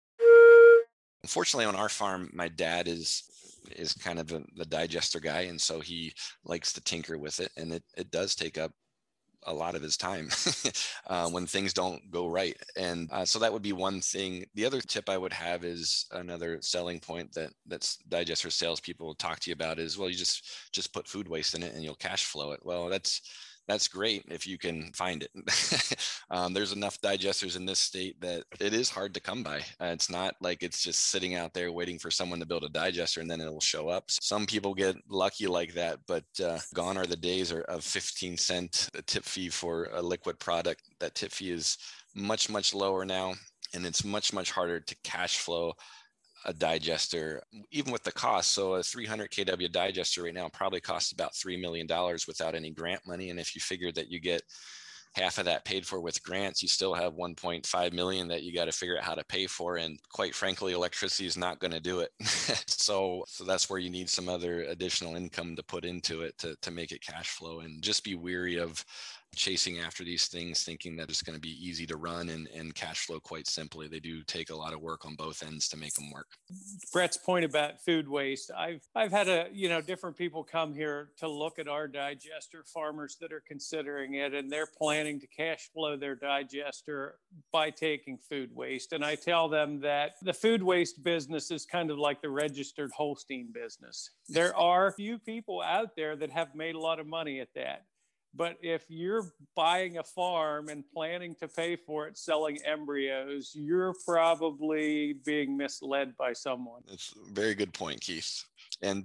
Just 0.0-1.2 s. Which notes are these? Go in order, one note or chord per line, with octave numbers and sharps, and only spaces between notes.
A#4